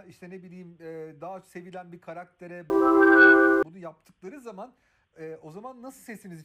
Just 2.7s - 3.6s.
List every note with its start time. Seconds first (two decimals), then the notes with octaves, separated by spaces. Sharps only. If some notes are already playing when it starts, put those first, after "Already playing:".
Already playing: E4 G4 C5
2.83 E6
3.01 G6
3.11 F#6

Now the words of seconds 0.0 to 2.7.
işte ne bileyim e, daha sevilen bir karaktere